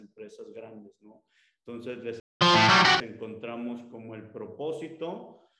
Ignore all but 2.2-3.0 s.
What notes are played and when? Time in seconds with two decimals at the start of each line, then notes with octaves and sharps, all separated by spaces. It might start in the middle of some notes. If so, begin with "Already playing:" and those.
2.41 F3
2.54 A2
2.69 F#3 G3
2.85 F#4 G4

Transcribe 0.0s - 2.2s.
empresas grandes, ¿no? Entonces, les